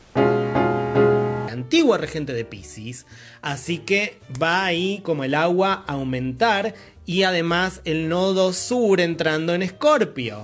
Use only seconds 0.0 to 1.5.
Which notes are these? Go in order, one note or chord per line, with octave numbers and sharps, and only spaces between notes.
B2 G#3 C#4 F4 G#4
B2 G#3 C#4 F4 G#4
B2 G#3 C#4 F4 G#4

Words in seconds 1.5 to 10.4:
antiguo regente de Pisces. Así que va ahí como el agua a aumentar y además el nodo sur entrando en Escorpio.